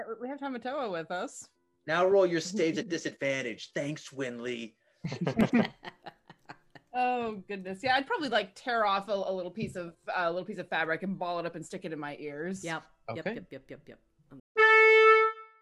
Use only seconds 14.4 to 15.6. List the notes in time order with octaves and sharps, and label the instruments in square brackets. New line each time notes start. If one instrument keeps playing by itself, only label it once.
[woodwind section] A4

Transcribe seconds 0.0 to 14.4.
we have Tamatoa with us. Now roll your stage at disadvantage. Thanks, Winley. Oh goodness, yeah. I'd probably like tear off a, a little piece of uh, a little piece of fabric and ball it up and stick it in my ears. Yep. Yep. Okay. Yep. Yep. Yep. Yep. I'm